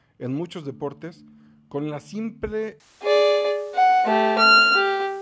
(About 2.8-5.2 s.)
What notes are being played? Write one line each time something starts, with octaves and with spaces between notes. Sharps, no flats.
G#4 D5
F#5
A3 G4
F6
G4